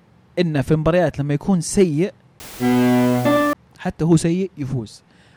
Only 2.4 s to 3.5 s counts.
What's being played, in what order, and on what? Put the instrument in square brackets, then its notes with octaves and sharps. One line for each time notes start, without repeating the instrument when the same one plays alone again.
[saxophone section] B2
[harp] D4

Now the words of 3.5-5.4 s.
حتى هو سيء يفوز.